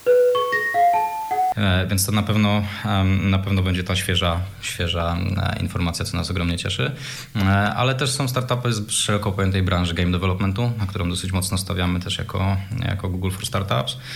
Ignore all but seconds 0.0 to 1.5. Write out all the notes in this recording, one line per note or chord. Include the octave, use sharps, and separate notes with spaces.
B4
C#6
A#6
F5
A5
F#5